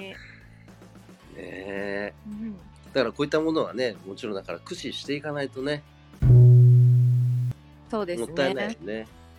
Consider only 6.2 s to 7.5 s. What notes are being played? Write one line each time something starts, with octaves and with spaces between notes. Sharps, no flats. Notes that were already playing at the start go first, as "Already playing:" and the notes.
B2 C4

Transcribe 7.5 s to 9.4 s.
そうですね。もったいないよね。